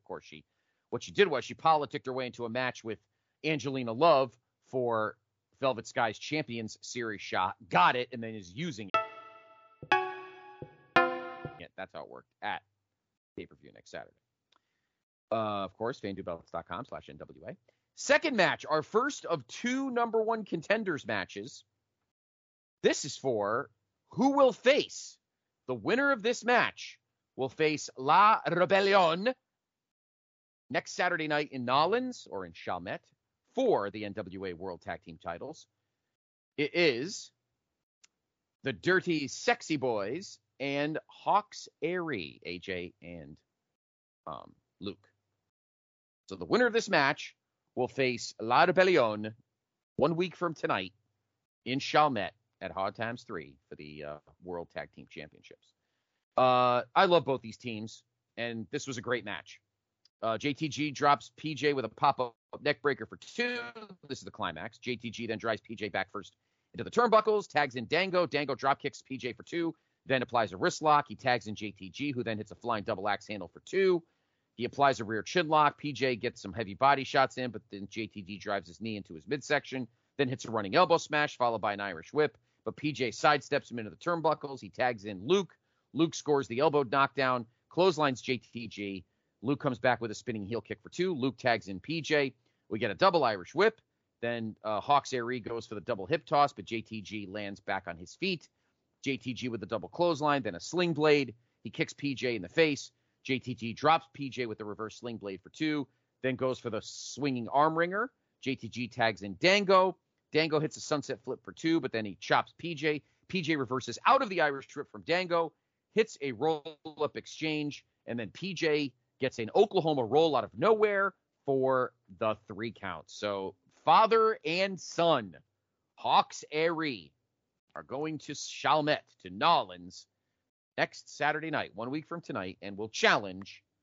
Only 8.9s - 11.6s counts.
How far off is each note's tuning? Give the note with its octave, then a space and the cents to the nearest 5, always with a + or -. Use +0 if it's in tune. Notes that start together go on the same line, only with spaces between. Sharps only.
A4 +0 E5 +0
F#4 +15 G#5 +0
C4 -40 F4 +0